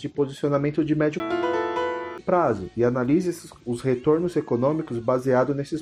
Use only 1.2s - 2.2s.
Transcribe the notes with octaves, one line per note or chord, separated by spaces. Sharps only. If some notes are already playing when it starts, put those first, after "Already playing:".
Already playing: B2 A3 E4
F4
B4
A4
B4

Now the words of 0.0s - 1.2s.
de posicionamento de médio